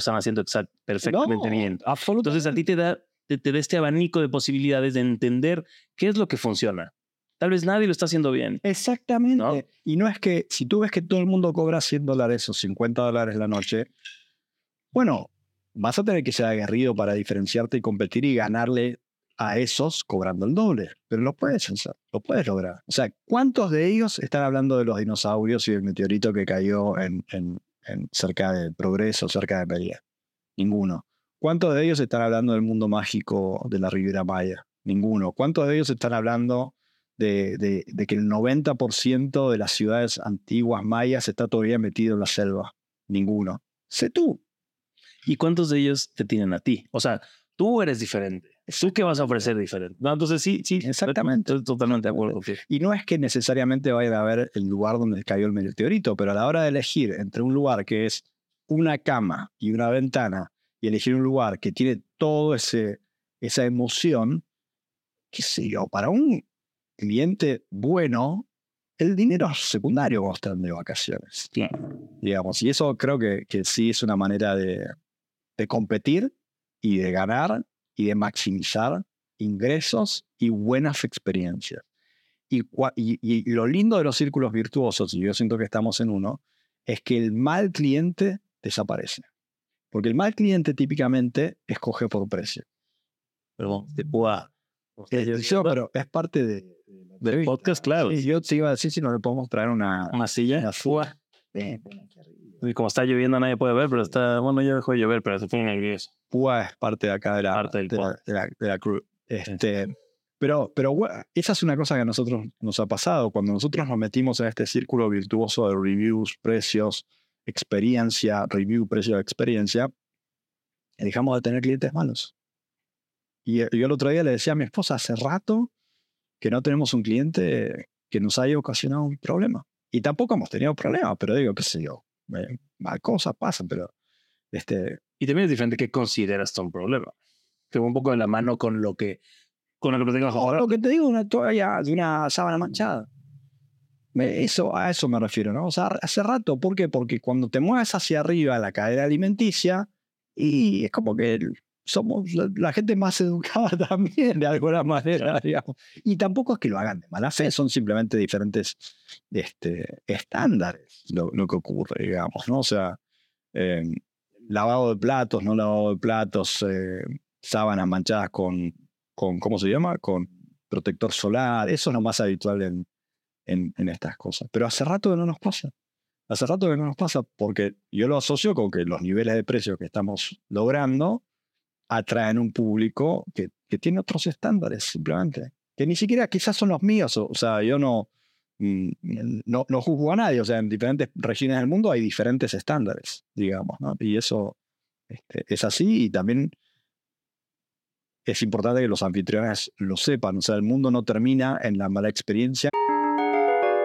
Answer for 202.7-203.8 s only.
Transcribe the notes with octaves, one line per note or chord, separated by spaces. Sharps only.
G#4 A#5
D4
D4
G#4 F#5
G#4 F5
G#4 B4
F#4 D5